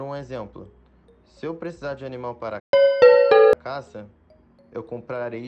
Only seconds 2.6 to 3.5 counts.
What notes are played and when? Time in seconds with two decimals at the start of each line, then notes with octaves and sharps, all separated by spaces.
2.73 C#5
3.02 B4
3.31 A4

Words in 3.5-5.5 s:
caça, eu comprarei